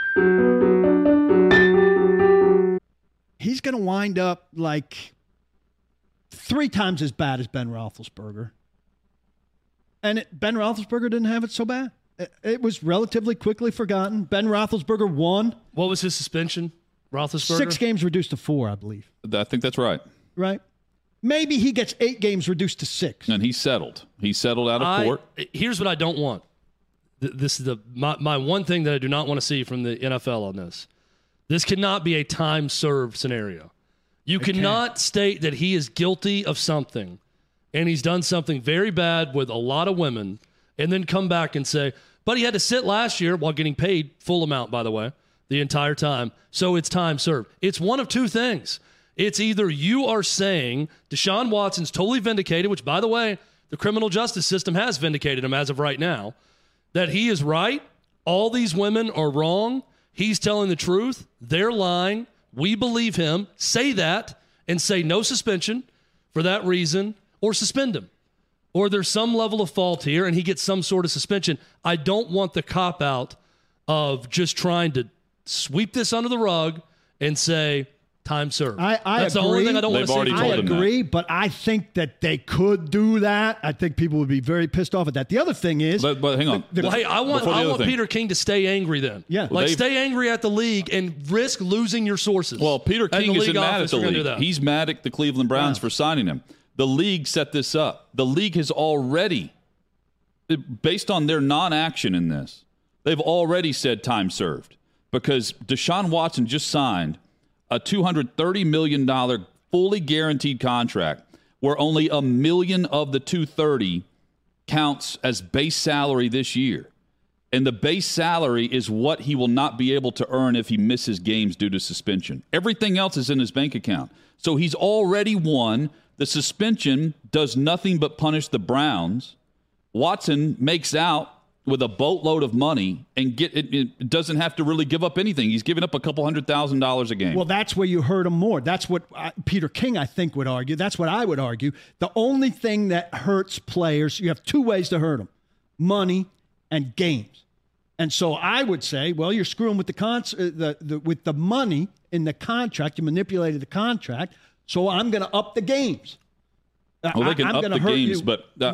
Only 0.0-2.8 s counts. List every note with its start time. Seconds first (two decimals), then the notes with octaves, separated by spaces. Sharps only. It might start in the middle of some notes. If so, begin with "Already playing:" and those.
Already playing: G6
0.16 F#3
0.38 B3
0.61 F#3
0.84 D4
1.05 D4
1.29 F#3
1.51 F#3 A6
1.74 G4
1.96 F#3
2.19 G4
2.41 F#3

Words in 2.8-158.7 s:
he's going to wind up like three times as bad as Ben Roethlisberger. And it, Ben Roethlisberger didn't have it so bad. It, it was relatively quickly forgotten. Ben Roethlisberger won. What was his suspension? Roethlisberger? Six games reduced to four, I believe. I think that's right. Right? Maybe he gets eight games reduced to six. And he settled. He settled out of I, court. Here's what I don't want. This is the my, my one thing that I do not want to see from the NFL on this. This cannot be a time served scenario. You cannot can't. state that he is guilty of something and he's done something very bad with a lot of women and then come back and say, but he had to sit last year while getting paid full amount, by the way, the entire time. So it's time served. It's one of two things. It's either you are saying Deshaun Watson's totally vindicated, which, by the way, the criminal justice system has vindicated him as of right now, that he is right. All these women are wrong. He's telling the truth. They're lying. We believe him. Say that and say no suspension for that reason or suspend him. Or there's some level of fault here and he gets some sort of suspension. I don't want the cop out of just trying to sweep this under the rug and say, time served. I, I That's agree. the only thing I don't They've to see. already told I him him. that. agree, but I think that they could do that. I think people would be very pissed off at that. The other thing is, But, but hang on. Well, hey, I want I want thing. Peter King to stay angry then. Yeah. like Well, they've- stay angry at the league and risk losing your sources. Well, Peter And King the isn't league mad at office the are gonna do league. He's mad at the Cleveland Browns Wow. for signing him. The league set this up. The league has already, based on their non action in this, they've already said time served because Deshaun Watson just signed a $230 million fully guaranteed contract where only a million of the 230 counts as base salary this year. And the base salary is what he will not be able to earn if he misses games due to suspension. Everything else is in his bank account. So he's already won. The suspension does nothing but punish the Browns. Watson makes out with a boatload of money and get it, it doesn't have to really give up anything. He's giving up a couple hundred thousand dollars a game. well, that's where you hurt him more. That's what uh, Peter King, I think, would argue. That's what I would argue. The only thing that hurts players, you have two ways to hurt them money and games. And so I would say, well, you're screwing with the, con- uh, the, the with the money in the contract. You manipulated the contract, so I'm going to up the games. Well, they can I'm up the games, but uh,